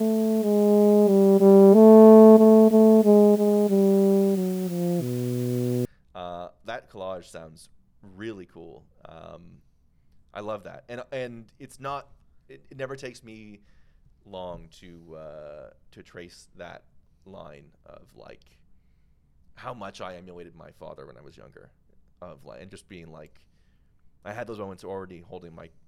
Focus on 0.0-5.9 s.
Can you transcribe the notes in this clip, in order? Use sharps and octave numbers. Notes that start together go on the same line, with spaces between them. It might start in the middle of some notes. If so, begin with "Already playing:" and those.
Already playing: A3
G#3
G3
G3
A3
A3
A3
G#3
G#3
G3
F#3
F3
B2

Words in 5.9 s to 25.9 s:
Uh, that collage sounds really cool. Um, I love that, and and it's not. It, it never takes me long to uh, to trace that line of like how much I emulated my father when I was younger, of like and just being like, I had those moments already holding my